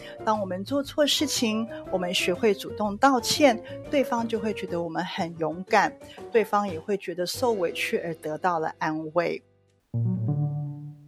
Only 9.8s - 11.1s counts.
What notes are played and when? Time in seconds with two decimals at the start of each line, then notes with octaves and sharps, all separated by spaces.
9.94 A#2
10.05 F#3
10.17 A2
10.28 D3